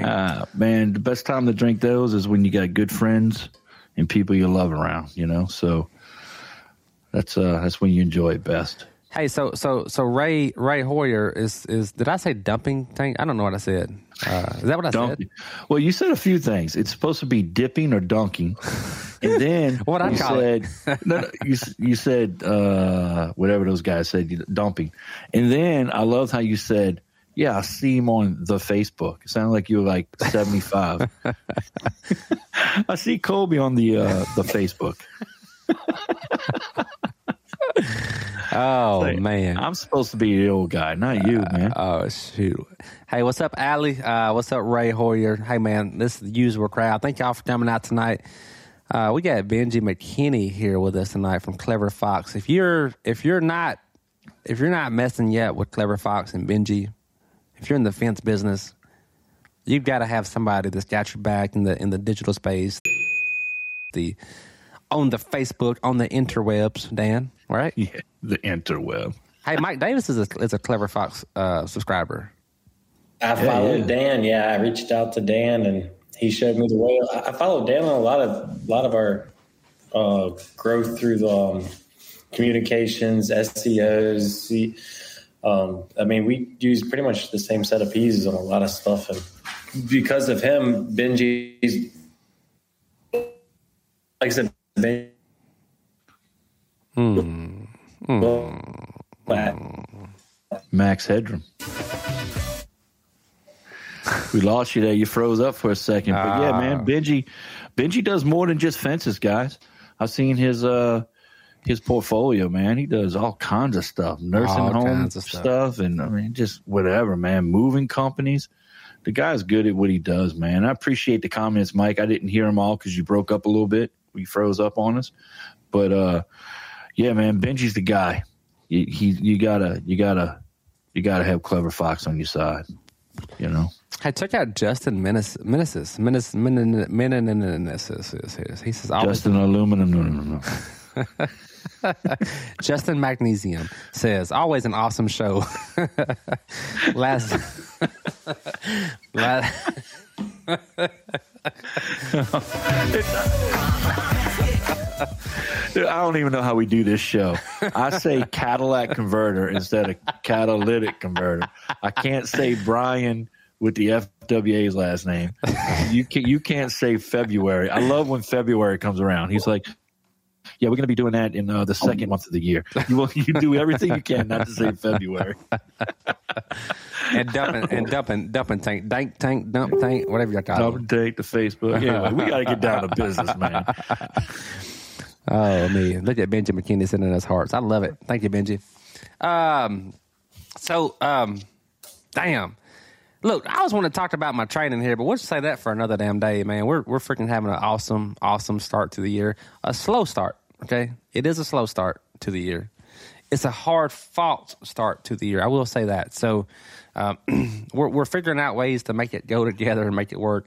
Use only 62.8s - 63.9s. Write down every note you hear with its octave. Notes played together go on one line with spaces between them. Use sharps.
D#7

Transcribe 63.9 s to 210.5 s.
the on the Facebook, on the interwebs. Dan, right? yeah, the interweb. Hey, Mike Davis is a is a Clever Fox uh, subscriber. I followed yeah. Dan. Yeah, I reached out to Dan, and he showed me the way. I I followed Dan on a lot of a lot of our uh, growth through the um, communications, SEOs. Um, I mean, we use pretty much the same set of pieces on a lot of stuff, and because of him, Benji's like I said, Ben, But Max Headroom. we lost you there. You froze up for a second. But yeah, man, Benji Benji does more than just fences, guys. I've seen his uh his portfolio, man. He does all kinds of stuff. Nursing All home kinds of stuff. stuff. and I mean just whatever, man. Moving companies. The guy's good at what he does, man. I appreciate the comments, Mike. I didn't hear them all because you broke up a little bit. We froze up on us. But uh yeah, man, Benji's the guy. You, he, you gotta, you gotta, you gotta have clever fox on your side. You know, Hey, check out Justin Meneses. Meneses. Meneses. Meneses. He says, Justin Aluminum. No, no, no, no. Justin Magnesium says, always an awesome show. last, last, I don't even know how we do this show. I say Cadillac converter instead of catalytic converter. I can't say Brian with the FWA's last name. You can you can't say February. I love when February comes around. He's like, "Yeah, we're going to be doing that in uh, the second month of the year. You will you do everything you can not to say February." and dumping, and dumping, dumping tank, dank tank, dump tank, whatever you call Top it. and take the Facebook. Anyway, we got to get down to business, man. Oh man, look at Benji McKinney sending us hearts. I love it. Thank you, Benji. Um, so um, damn. Look, I always want to talk about my training here, but we'll just say that for another damn day, man. We're we're freaking having an awesome, awesome start to the year. A slow start, okay? It is a slow start to the year. It's a hard fought start to the year. I will say that. So um, we're we're figuring out ways to make it go together and make it work.